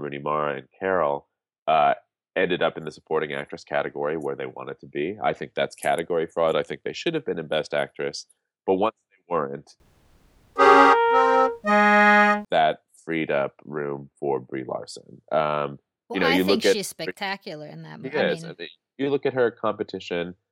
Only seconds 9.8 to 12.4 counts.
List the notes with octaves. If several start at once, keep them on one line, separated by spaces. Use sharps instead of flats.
C#4 G4 G#4 A#4
C4
G#3 D#5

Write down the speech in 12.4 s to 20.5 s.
that freed up room for Brie Larson. Um, well, you know, I you think she's at, spectacular in that movie. I mean, you look at her competition.